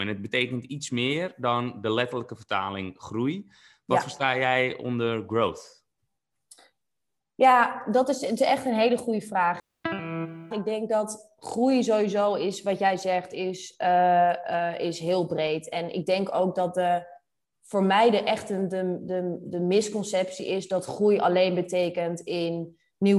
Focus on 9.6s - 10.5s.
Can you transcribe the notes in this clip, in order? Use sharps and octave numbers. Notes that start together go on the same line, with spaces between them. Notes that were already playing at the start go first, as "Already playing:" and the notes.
E4
G3
E3